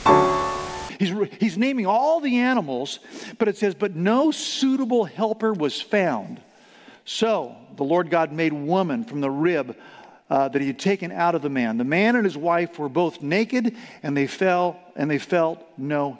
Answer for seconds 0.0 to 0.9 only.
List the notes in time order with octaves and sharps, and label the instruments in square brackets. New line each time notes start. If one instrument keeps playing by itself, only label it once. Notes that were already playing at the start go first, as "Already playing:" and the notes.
[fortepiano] D2 D3 F#3 C#4 [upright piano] A5 C#6